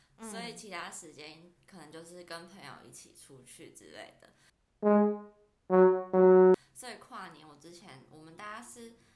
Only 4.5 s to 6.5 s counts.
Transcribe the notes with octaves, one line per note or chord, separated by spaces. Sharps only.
G#3
F#3
F#3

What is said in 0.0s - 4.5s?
所以其他时间可能就是跟朋友一起出去之类的。